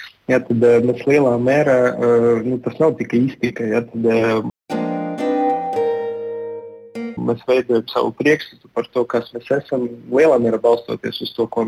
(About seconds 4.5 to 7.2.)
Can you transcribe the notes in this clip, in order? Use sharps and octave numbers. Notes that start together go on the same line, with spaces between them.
F3 G#3 A#3 D4 G5
C4 D4 D#4 B4 D#5 G5
F2
G#2 A#4
A#3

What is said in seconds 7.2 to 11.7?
mēs veidojam savu priekšstatu par to, kas mēs esam, lielā mērā balstoties uz to, ko